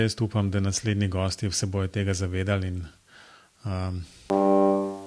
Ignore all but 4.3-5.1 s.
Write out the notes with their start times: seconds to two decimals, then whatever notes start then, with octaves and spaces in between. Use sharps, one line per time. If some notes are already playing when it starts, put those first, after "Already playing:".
Already playing: G2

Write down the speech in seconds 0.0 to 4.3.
jaz upam, da naslednji gosti vse bojo tega zavedali in um,